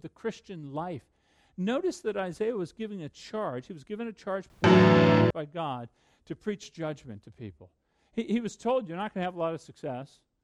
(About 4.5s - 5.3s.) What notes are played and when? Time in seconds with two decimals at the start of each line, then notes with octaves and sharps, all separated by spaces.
4.64 F#2 A2 E3 F#3 D4